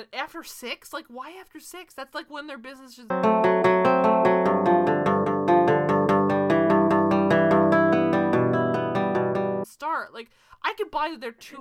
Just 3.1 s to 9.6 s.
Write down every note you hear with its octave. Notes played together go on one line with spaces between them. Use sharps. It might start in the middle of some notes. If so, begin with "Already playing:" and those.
Already playing: F#3 C4
A3
F#3
F#3
C4
A3
F#3
G2
F3
D3
G2
G2
F3
D3
G2
G2
G3
E3
G2
G2
G3
E3
G2
E4
B3
G3
B2
E4
B3
G3
B2
G3